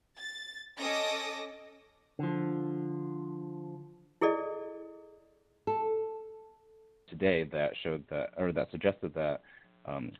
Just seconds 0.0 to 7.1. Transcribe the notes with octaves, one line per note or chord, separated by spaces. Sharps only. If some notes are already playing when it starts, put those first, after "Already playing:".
A6
C#4 A4 D#5 D6 D#6 A#6
D3 F3
E4 G#4 A4 D5 D#5
A4